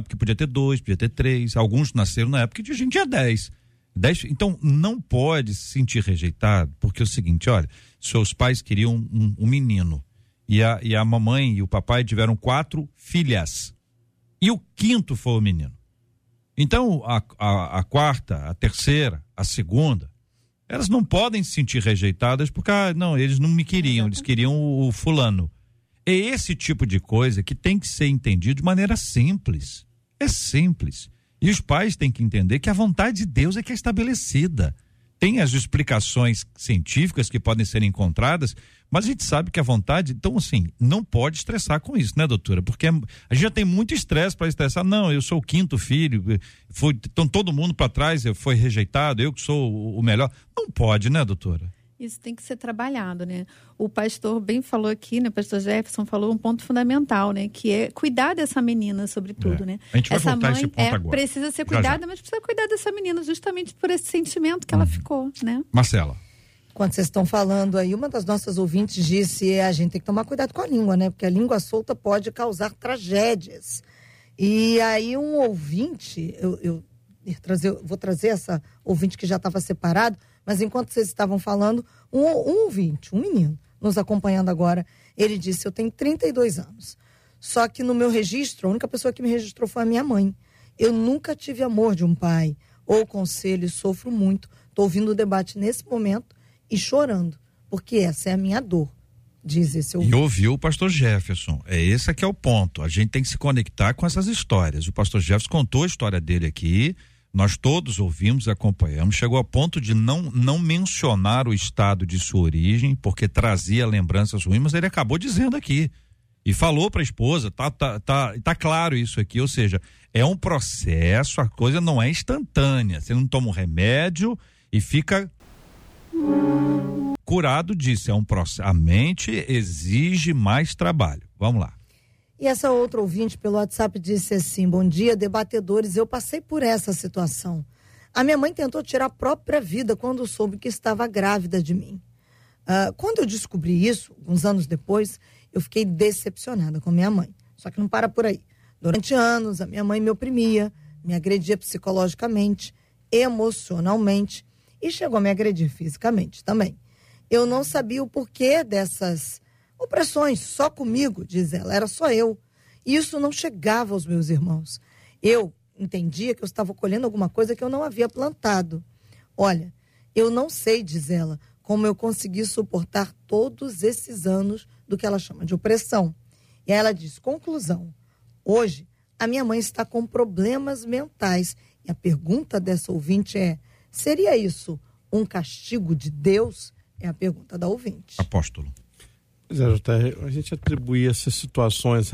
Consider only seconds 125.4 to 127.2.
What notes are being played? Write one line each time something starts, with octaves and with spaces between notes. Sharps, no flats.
E4
C#3 G3 C#4 D4
D4
C#4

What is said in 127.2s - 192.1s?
curado disso. É um processo. A mente exige mais trabalho. Vamos lá. E essa outra ouvinte pelo WhatsApp disse assim: Bom dia, debatedores. Eu passei por essa situação. A minha mãe tentou tirar a própria vida quando soube que estava grávida de mim. Uh, quando eu descobri isso, uns anos depois, eu fiquei decepcionada com minha mãe. Só que não para por aí. Durante anos, a minha mãe me oprimia, me agredia psicologicamente. emocionalmente e chegou a me agredir fisicamente também. Eu não sabia o porquê dessas opressões, só comigo, diz ela, era só eu. E isso não chegava aos meus irmãos. Eu entendia que eu estava colhendo alguma coisa que eu não havia plantado. Olha, eu não sei, diz ela, como eu consegui suportar todos esses anos do que ela chama de opressão. E ela diz: conclusão, hoje a minha mãe está com problemas mentais. E a pergunta dessa ouvinte é: seria isso um castigo de Deus? É a pergunta da ouvinte. Apóstolo. Pois é, a gente atribui essas situações